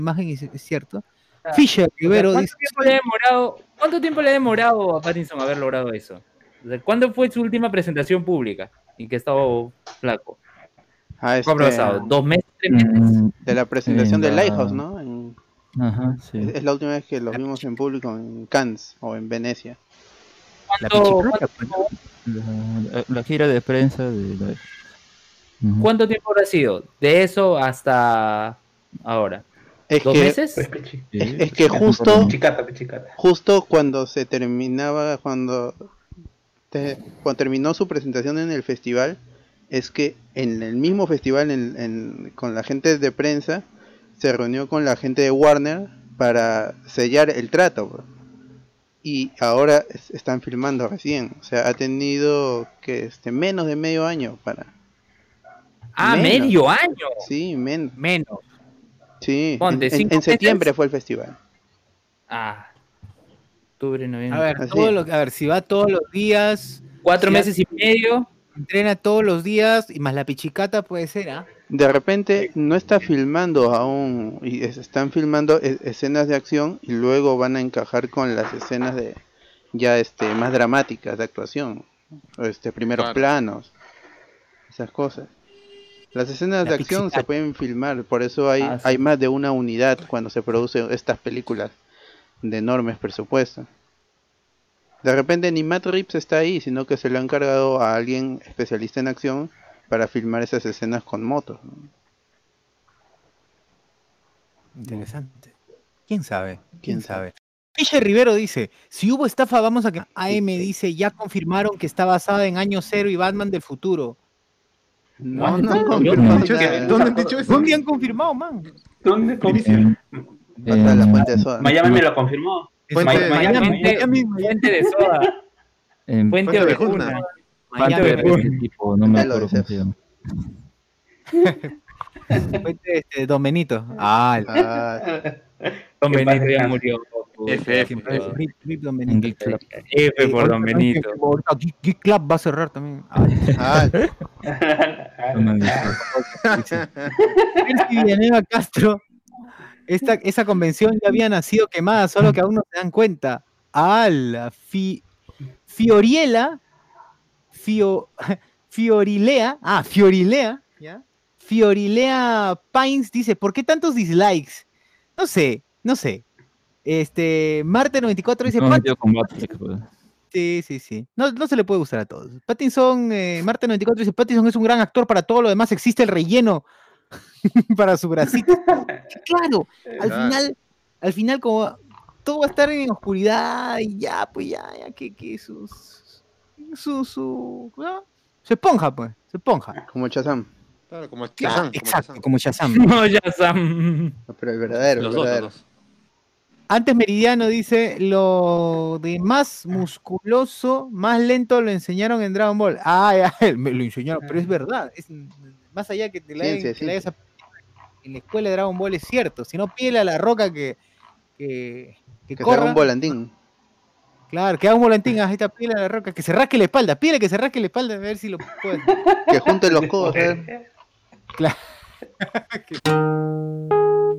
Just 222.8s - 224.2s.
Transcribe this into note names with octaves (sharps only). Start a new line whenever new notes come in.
D#3 D#5
G#4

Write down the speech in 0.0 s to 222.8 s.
imagen y es, es cierto. Fisher Rivero ¿Cuánto dice, tiempo, le ha demorado, ¿Cuánto tiempo le ha demorado a Pattinson haber logrado eso? O sea, ¿Cuándo fue su última presentación pública? Y que estaba flaco. Ah, este, ¿Cuándo ha pasado? ¿Dos meses? ¿Tres meses? Mm, de la presentación en de Lighthouse, ¿no? En- Ajá, sí. es, es la última vez que los vimos en público en Cannes o en Venecia. la ¿Cuánto, pichiplata, cuánto- La, la gira de prensa de la... Cuánto tiempo habrá sido? De eso hasta ahora. Es ¿Dos que, meses? Es- es que justo- Pichicata, pichicata. justo cuando se terminaba, cuando, te- cuando terminó su presentación en el festival, es que en el mismo festival, en- en- con la gente de prensa, se reunió con la gente de Warner para sellar el trato. Y ahora es- están filmando recién. O sea, ha tenido que este menos de medio año para. Ah, Menos. medio año. Sí, men- menos. sí. Ponte, en- en, septiembre meses. fue el festival. Ah. Octubre, noviembre. A ver, todo lo- a ver, si va todos los días, Cuatro meses y medio. entrena todos los días, y más la pichicata puede ser, ¿ah? De repente no está filmando aún y es- están filmando escenas de acción y luego van a encajar con las escenas de ya este más dramáticas de actuación, este primeros Claro. planos, esas cosas. Las escenas La de acción se pueden filmar, por eso hay Ah, sí. hay más de una unidad cuando se producen estas películas de enormes presupuestos. De repente ni Matt Reeves está ahí, sino que se lo han encargado a alguien especialista en acción para filmar esas escenas con motos. ¿no? Interesante. ¿Quién sabe? ¿Quién ¿Quién sabe? Fisher Rivero dice, si hubo estafa, vamos a que... AM dice, ya confirmaron que está basada en Año Cero y Batman del futuro. No, ¿Dónde? no, ¿Dónde han dicho eso? ¿Dónde han dicho eso? ¿Dónde han confirmado, man? ¿Dónde? De soda. Miami me lo confirmó. Fuente- Miami, Miami, Miami. fuente, fuente de soda. en Fuente Fuente de tipo, no me acuerdo cómo se llama. fuente, este, Don Benito. Ah, el- Ah, Don Benito ya murió. F, F. Don En Benito. F por Don Benito. Geek, Club va a cerrar también. Villanueva Castro. Esta, esa convención ya había nacido quemada, solo que aún no se dan cuenta. Fi, Fioriela. Fio, Fiorilea. Ah, Fiorilea. ¿ya? Fiorilea Pines dice: ¿Por qué tantos dislikes? No sé, no sé. Este, Marte94 dice: No me "Pat- metido con Batfleck, pues. Sí, sí, sí. No, no se le puede gustar a todos. Pattinson, eh, Marte94 dice, Pattinson es un gran actor, para todo lo demás existe el relleno para su bracito. claro, al final, al final como todo va a estar en oscuridad y ya, pues ya, ya que, que sus, su, su, ¿no? se ponja, pues, se ponja. como Chazam. Claro, como Claro, Shazam, como exacto, Shazam. como Shazam. No, pero el verdadero, Los verdadero. dos. Antes Meridiano dice, lo de más musculoso, más lento lo enseñaron en Dragon Ball. Ah, ya, me lo enseñaron, pero es verdad. Es, más allá que te la, Ciencia, que la hayas en la escuela de Dragon Ball es cierto. Si no, pídele a la roca que, que, que Que corra. haga un volantín. Claro, que haga un volantín, ahí está, pídele a la roca, que se rasque la espalda, pídele que se rasque la espalda, a ver si lo puede. Que junte los codos. ¿eh?